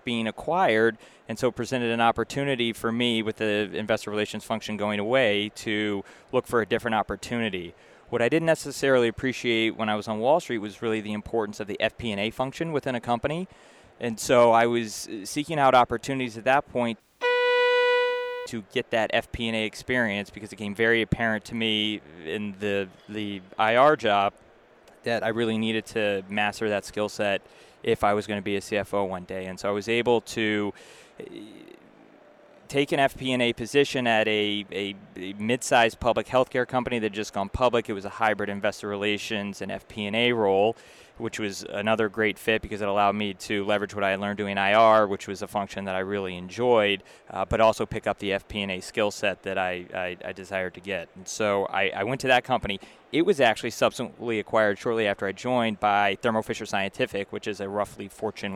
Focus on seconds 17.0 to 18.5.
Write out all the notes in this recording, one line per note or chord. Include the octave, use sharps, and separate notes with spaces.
B4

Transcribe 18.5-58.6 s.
to get that FP&A experience because it became very apparent to me in the the IR job that I really needed to master that skill set if I was going to be a CFO one day. And so I was able to uh, take an FP&A position at a, a, a, mid-sized public healthcare company that had just gone public. It was a hybrid investor relations and FP&A role which was another great fit because it allowed me to leverage what I learned doing IR, which was a function that I really enjoyed, uh, but also pick up the FP&A skill set that I, I, I, desired to get. And so I, I, went to that company. It was actually subsequently acquired shortly after I joined by Thermo Fisher Scientific, which is a roughly Fortune